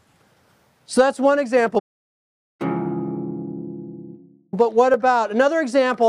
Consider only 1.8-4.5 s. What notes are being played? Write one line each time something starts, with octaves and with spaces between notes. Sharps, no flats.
G#2 C#3 E3 F3